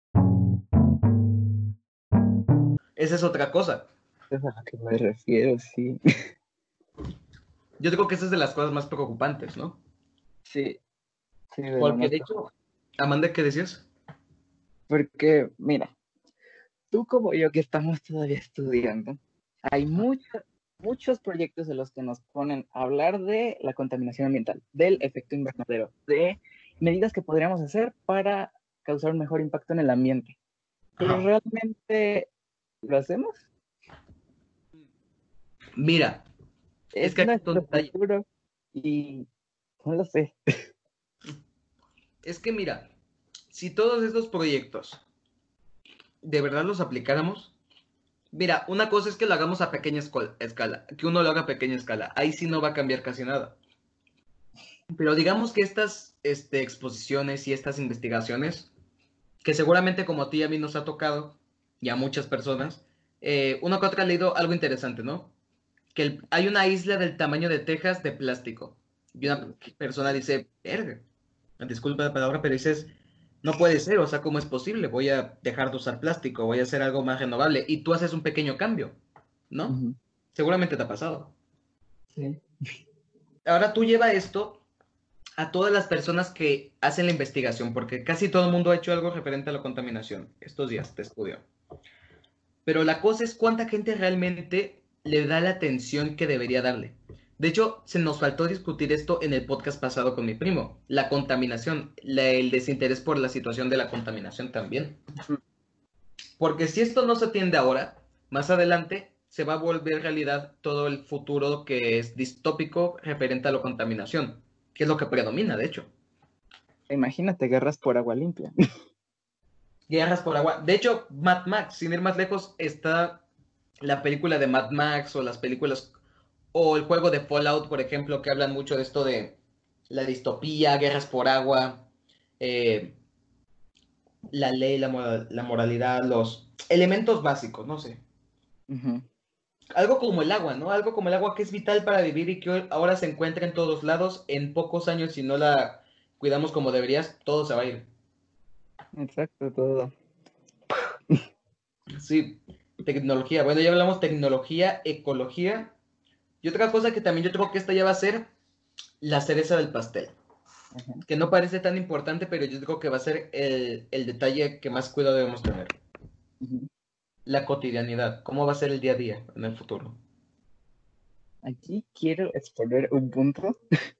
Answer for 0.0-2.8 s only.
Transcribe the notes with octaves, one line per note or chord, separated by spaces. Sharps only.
G2 A#2 F#3 C#4
F2 C#3 A3 B3
G#2 A#3
G#2 G3 A#3
B2 D#3 D4